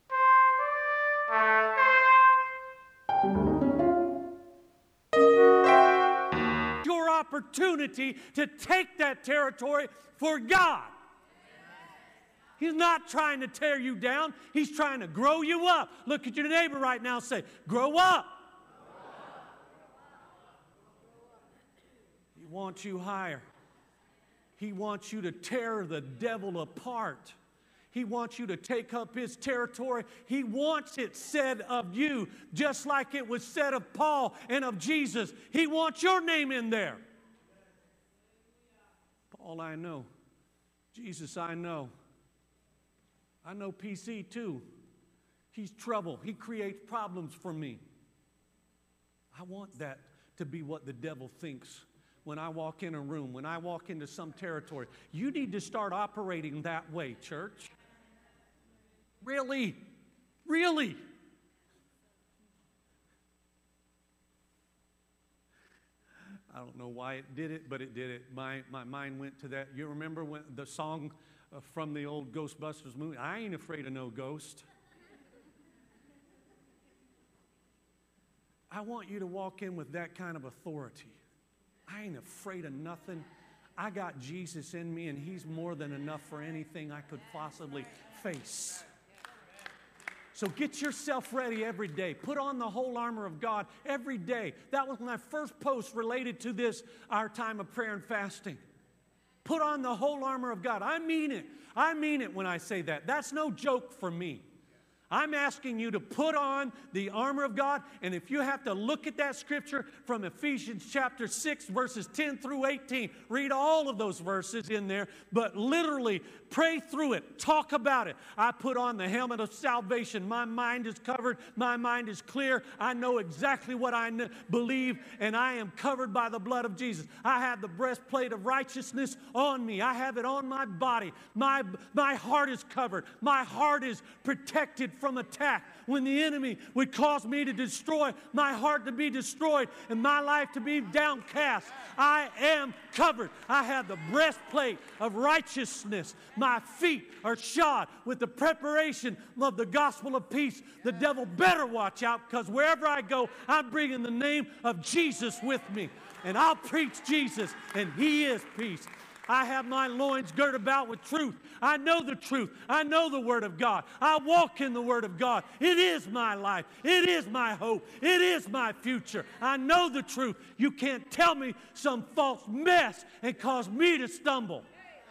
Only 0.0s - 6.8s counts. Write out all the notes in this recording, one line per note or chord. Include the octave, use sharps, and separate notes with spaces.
C5
D5
A3
C5
G5
G3
D2
D#4
C#4
F4
C#4 A#4 D#5
F#4 A#4
C5 E5 G5
D#2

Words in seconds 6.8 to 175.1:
your opportunity to take that territory for God. He's not trying to tear you down, He's trying to grow you up. Look at your neighbor right now say, Grow up. He wants you higher. He wants you to tear the devil apart. He wants you to take up his territory. He wants it said of you, just like it was said of Paul and of Jesus. He wants your name in there. Paul, I know. Jesus, I know. I know PC too. He's trouble. He creates problems for me. I want that to be what the devil thinks when I walk in a room, when I walk into some territory. You need to start operating that way, church. Really? Really? I don't know why it did it, but it did it. My, my mind went to that. You remember when the song uh, from the old Ghostbusters movie? I ain't afraid of no ghost. I want you to walk in with that kind of authority. I ain't afraid of nothing. I got Jesus in me, and He's more than enough for anything I could possibly face. So get yourself ready every day. Put on the whole armor of God every day. That was my first post related to this, our time of prayer and fasting. Put on the whole armor of God. I mean it. I mean it when I say that. That's no joke for me. I'm asking you to put on the armor of God. And if you have to look at that scripture from Ephesians chapter 6, verses 10 through 18, read all of those verses in there, but literally pray through it, talk about it. I put on the helmet of salvation. My mind is covered, my mind is clear. I know exactly what I believe, and I am covered by the blood of Jesus. I have the breastplate of righteousness on me, I have it on my body. My, my heart is covered, my heart is protected from attack, when the enemy would cause me to destroy, my heart to be destroyed, and my life to be downcast, I am covered. I have the breastplate of righteousness. My feet are shod with the preparation of the gospel of peace. The devil better watch out because wherever I go, I'm bringing the name of Jesus with me. And I'll preach Jesus, and He is peace. I have my loins girt about with truth. I know the truth. I know the Word of God. I walk in the Word of God. It is my life. It is my hope. It is my future. I know the truth. You can't tell me some false mess and cause me to stumble.